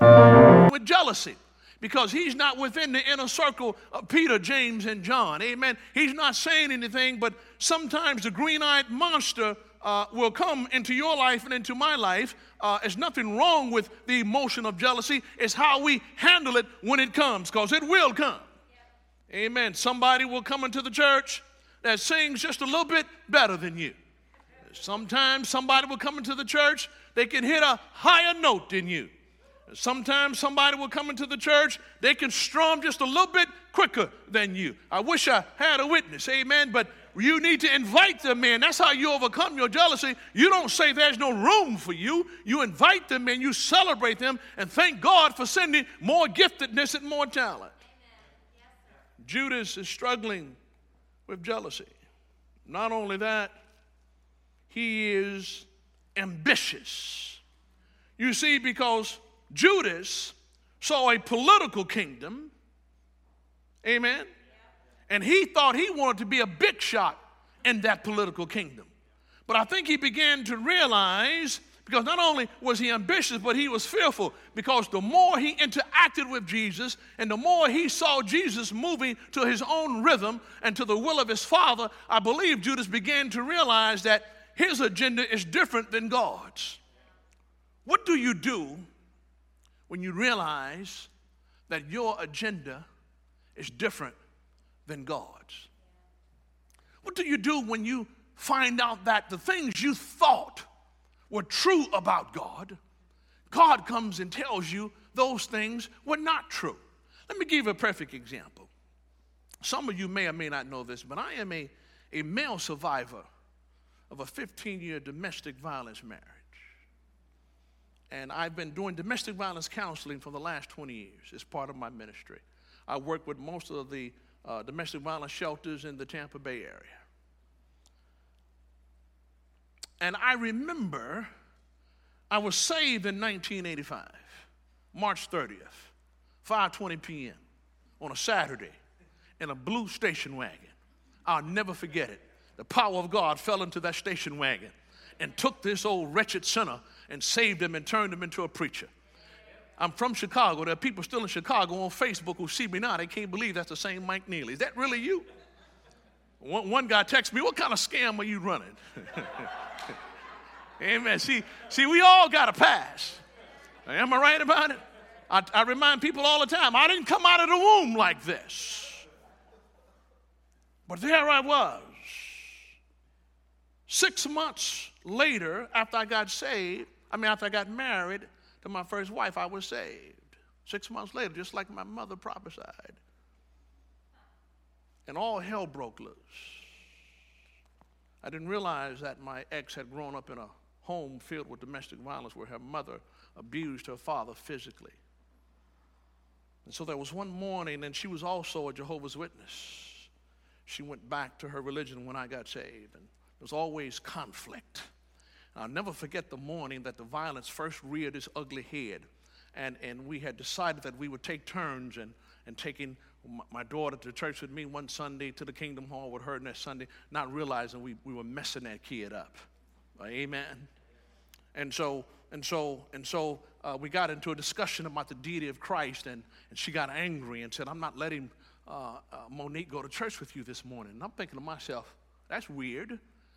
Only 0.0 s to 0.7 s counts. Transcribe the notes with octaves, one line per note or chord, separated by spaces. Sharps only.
A#2 D5
A#3
C2
F3